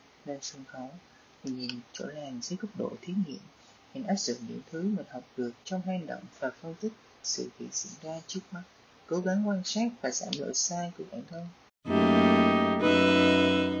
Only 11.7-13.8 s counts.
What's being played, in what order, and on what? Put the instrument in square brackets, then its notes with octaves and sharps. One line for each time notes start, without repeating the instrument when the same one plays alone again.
[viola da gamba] F#2 A3 A#3 [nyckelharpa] D#4 G4
[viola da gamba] F#2 D#4 [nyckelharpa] B4 E5